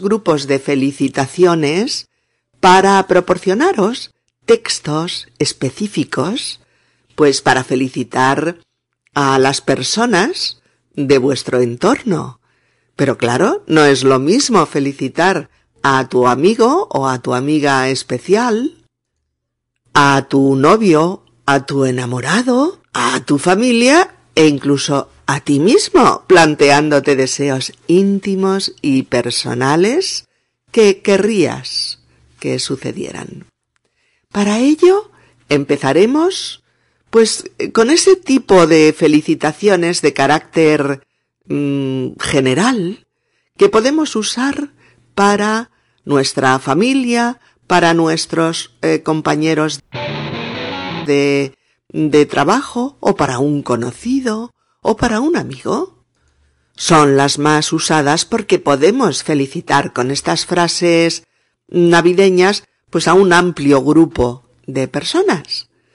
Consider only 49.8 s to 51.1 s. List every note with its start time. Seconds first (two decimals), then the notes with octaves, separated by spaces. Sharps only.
49.94 B2 F#4 D5 G#5 A5
50.07 D3 A3 E4 G4 G#4 C5
50.32 D#3 A#3 F4 F#4 G#4 A#4
50.54 G#2 C4 E4 G4 B4 E5
50.69 F#3 C#4 G#5
50.90 E3 F3 E4 F#4 G4